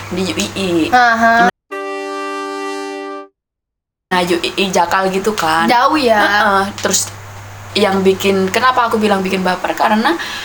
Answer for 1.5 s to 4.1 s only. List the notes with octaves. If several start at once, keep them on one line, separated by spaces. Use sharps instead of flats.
D4 G4